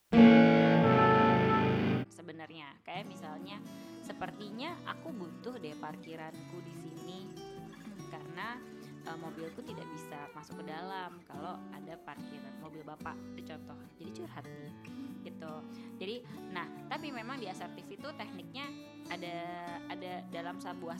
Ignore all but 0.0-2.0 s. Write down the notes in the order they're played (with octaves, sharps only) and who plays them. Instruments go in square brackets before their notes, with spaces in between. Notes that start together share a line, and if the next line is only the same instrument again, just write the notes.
[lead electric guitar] E3 A4 [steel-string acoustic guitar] A#3 C#4
[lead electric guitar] G#2 C3 [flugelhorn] A4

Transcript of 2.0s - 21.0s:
sebenarnya. Kayak misalnya sepertinya aku butuh deh parkiranku di sini karena uh, mobilku tidak bisa masuk ke dalam kalau ada parkiran mobil bapak itu contoh. Jadi curhat nih gitu. Jadi nah tapi memang di asertif itu tekniknya ada ada dalam sebuah